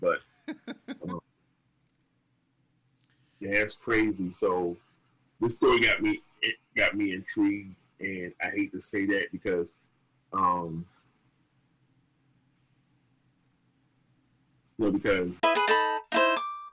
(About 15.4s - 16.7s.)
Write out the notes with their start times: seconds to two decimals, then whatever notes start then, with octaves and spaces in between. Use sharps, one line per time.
15.43 E4 B4 D#5 E5
15.55 G#4 B4
15.68 D#4 A4 A5 B5
16.12 D#4 E4 C5
16.36 D6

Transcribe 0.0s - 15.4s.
But um, yeah, it's crazy. So this story got me it got me intrigued, and I hate to say that because um, you know because